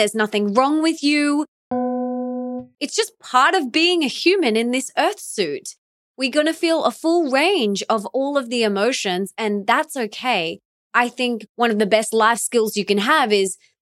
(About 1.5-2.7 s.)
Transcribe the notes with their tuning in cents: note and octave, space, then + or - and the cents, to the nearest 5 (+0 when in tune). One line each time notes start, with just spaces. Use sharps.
B3 +0 B4 +40 F#5 +0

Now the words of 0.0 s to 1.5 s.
There's nothing wrong with you.